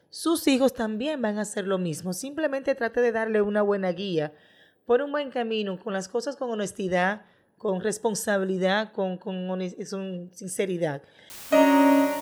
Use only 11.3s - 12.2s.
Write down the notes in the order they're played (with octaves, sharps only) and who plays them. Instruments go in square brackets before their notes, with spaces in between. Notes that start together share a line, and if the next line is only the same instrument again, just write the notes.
[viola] F#3 A#5 [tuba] C#4 [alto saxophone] D4 [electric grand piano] D#5